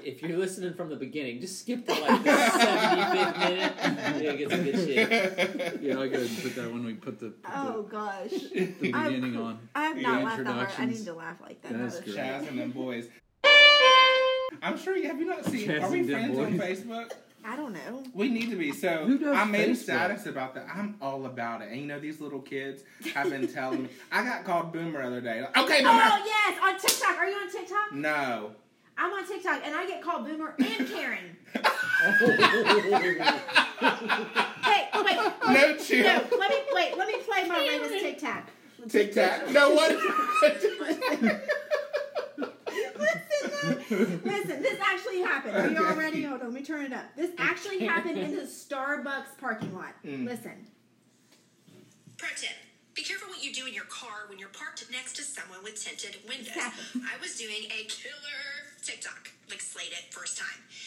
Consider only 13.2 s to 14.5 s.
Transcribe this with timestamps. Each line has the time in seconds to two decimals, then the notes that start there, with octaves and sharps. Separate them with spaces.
13.44 D5
13.82 C5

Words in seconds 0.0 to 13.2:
If you're listening from the beginning, just skip to like the 75th minute. You'll get some good shit. Yeah, I'll go ahead and put that when we put the, Oh gosh. the, the I'm- beginning on. I have The not laughed that hard. I need to laugh like that. That's great. Chaz and them boys.